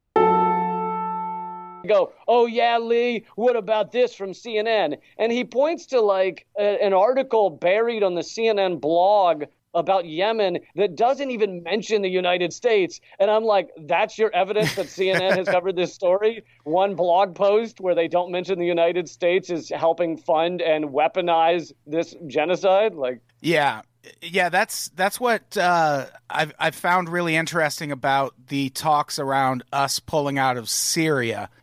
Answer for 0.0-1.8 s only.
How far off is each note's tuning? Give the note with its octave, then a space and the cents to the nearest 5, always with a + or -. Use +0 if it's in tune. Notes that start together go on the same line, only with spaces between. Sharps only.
F#3 -45 A4 +0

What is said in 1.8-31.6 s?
go, oh yeah, Lee, what about this from CNN? And he points to like a, an article buried on the CNN blog about Yemen that doesn't even mention the United States. And I'm like, that's your evidence that CNN has covered this story? One blog post where they don't mention the United States is helping fund and weaponize this genocide? Like, Yeah, yeah, that's that's what uh, I've I've found really interesting about the talks around us pulling out of Syria.